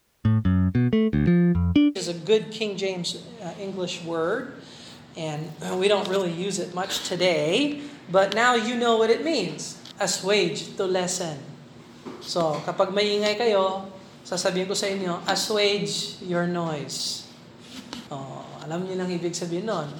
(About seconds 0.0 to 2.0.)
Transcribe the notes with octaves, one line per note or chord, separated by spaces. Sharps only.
A2
F#2
B2
A3
D2
F3
F2
D4